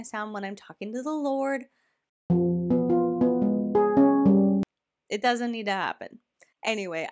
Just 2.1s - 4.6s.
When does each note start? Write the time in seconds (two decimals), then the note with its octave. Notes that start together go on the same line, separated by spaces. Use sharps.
2.30 F3
2.71 B3
2.90 F4
3.21 B3
3.42 G#3
3.75 G#4
3.97 C#4
4.26 G3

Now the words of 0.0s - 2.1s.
sound when I'm talking to the Lord.